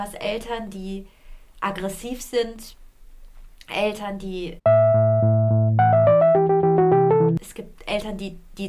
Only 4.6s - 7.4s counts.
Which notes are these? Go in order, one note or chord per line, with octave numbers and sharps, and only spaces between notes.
A2 E5
A2
A2
A2
E3 F#5
E5
E3 D5
E5
E3 G4
G4
E3 G4
F#4
C3 G4
A4
E3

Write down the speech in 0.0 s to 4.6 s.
hast Eltern, die aggressiv sind, Eltern, die,